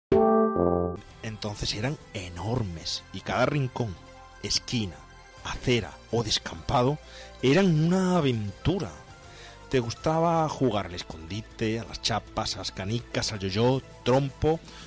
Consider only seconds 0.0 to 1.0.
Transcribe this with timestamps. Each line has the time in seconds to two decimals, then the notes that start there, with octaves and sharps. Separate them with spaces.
0.12 A3 G4
0.56 F2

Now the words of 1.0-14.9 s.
entonces eran enormes y cada rincón, esquina, acera o descampado eran una aventura. Te gustaba jugar al escondite, a las chapas, a las canicas, al yo-yo, trompo